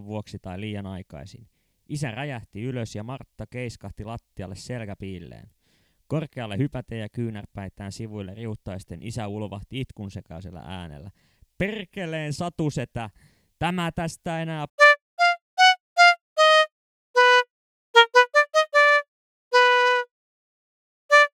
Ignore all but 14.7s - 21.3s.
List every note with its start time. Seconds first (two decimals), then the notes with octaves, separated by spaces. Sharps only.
14.79 D5
15.19 F5
15.58 F#5
15.97 F5
16.37 D#5
17.15 B4
17.95 A#4
18.14 B4
18.34 D5
18.54 D#5
18.73 D5
19.53 B4
21.11 D5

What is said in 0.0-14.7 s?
vuoksi tai liian aikaisin. Isä räjähti ylös ja Martta keiskahti lattialle selkäpiilleen. Korkealle hypäten ja kyynärpäitään sivuille riuttaisten isä ulvahti itkun sekaisella äänellä. Perkeleen satusetä! Tämä tästä enää